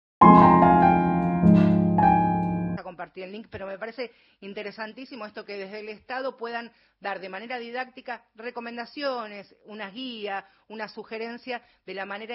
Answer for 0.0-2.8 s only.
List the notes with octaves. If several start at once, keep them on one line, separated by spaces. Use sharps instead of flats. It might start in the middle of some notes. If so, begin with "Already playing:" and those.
F2 C3 F3 G#3 G#5 C6
C6
G5 A#5
F5 G#5
G5
G#2 F3 G#3
G#5
G5